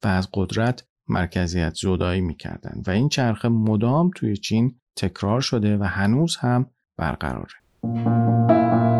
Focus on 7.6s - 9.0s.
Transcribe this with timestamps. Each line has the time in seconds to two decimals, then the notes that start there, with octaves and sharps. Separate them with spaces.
7.83 A#2
8.06 A#2
8.28 A#2
8.49 A#2 E4
8.72 A#2